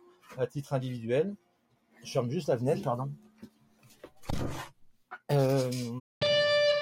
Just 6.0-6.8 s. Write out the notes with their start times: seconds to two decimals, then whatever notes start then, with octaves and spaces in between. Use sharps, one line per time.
6.22 D5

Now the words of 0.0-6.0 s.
à titre individuel. Je ferme juste la fenêtre, pardon. Euh,